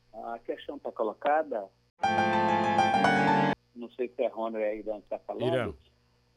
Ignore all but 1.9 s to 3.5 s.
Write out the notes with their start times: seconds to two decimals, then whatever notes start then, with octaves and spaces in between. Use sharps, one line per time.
2.03 G#2 F3 A3 G5
2.18 G5
2.33 A5
2.48 G#5
2.64 G#5
2.78 G5
2.94 D3 G3 A#3 C#4 G5
3.04 F#5
3.16 G#5
3.27 A5